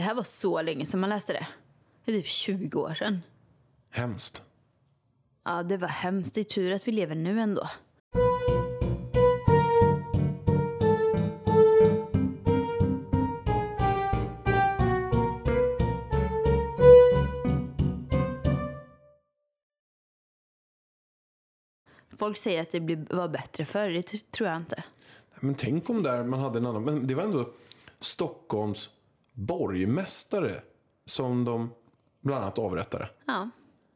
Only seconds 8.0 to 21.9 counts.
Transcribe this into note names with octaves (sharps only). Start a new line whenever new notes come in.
B1 A#2 F3 B4
B1 A#2 F3
B1 A#2 F3
B1 A#2 F3 B4
G2 D3 F#3 A3 A#4
G2 D3 F#3 A3
G2 D3 F#3 A3
G2 D3 F#3 A3 A#4
G#2 E3 G3 A4
G#2 E3 G3
G#2 E3 G3 A4
G#2 E3 G3
G2 D#3 G3 C4
G2 D#3 G3 C4 A#4
G2 D#3 G3 C4
G2 D#3 G3 C4 A#4
A#1 G#2 D#3 G#4
A#1 G#2 D#3 G4
A#1 G#2 D#3
A#1 G#2 D#3 G4
C2 A#2 F3 A#3 F#4
C2 A#2 F3 A#3 A#4
C2 A#2 F3 A#3 B4
C2 A#2 F3 A#3 A#4
C#2 C#3 F#3 A4
C#2 C#3 F#3 A#4
C#2 C#3 F#3 B4
C#2 C#3 F#3
D#2 C#3 F#3 B3
D#2 C#3 F#3 B3
D#2 C#3 F#3 B3 C5
D#2 C#3 F#3 B3 D5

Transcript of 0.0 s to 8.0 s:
här var så länge sedan man läste det. Det är typ 20 år sedan. Hemskt. Ja, det var hemskt. Det är tur att vi lever nu ändå.